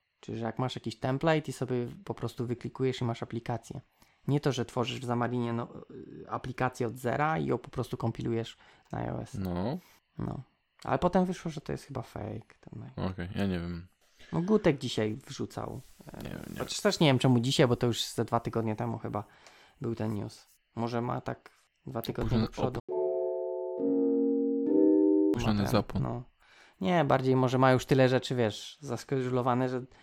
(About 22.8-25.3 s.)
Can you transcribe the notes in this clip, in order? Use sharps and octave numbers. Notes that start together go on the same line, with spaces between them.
F#4 A4 C5 E5 A5
A#3 C#4 F4 A#4
D#4 G4 B4